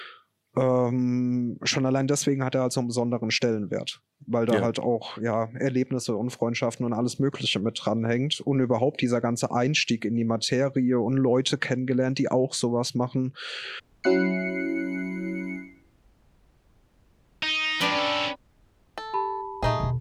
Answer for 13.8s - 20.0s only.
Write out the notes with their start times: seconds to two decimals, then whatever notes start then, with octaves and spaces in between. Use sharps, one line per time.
14.04 F#3 C#4 E4 F#6 C7 C#7
17.43 D#4
17.80 F3 G#3 D4 B4 G5
17.95 C#4 A4
18.98 A4
19.14 G4 A5 B5
19.63 A#2 A3 D#4 F4 G#4
19.80 E1 D3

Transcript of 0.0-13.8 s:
Ähm, schon allein deswegen hat er halt so einen besonderen Stellenwert, weil da ja. halt auch ja Erlebnisse und Freundschaften und alles Mögliche mit dranhängt und überhaupt dieser ganze Einstieg in die Materie und Leute kennengelernt, die auch sowas machen.